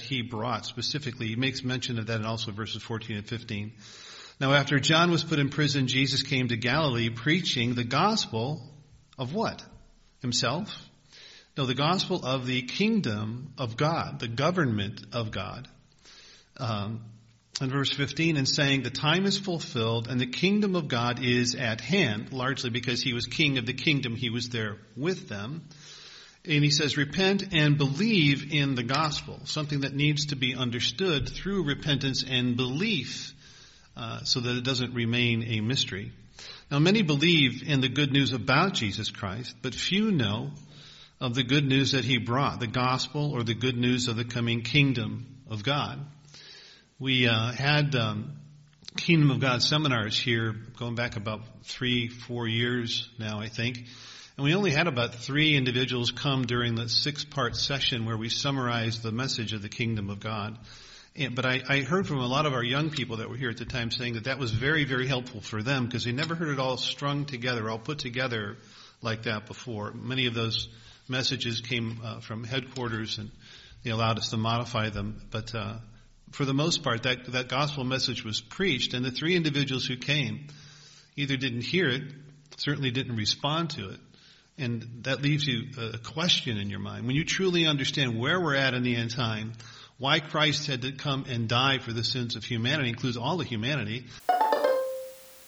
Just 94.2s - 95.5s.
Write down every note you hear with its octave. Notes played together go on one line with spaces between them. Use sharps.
F#5
A5
D5
C5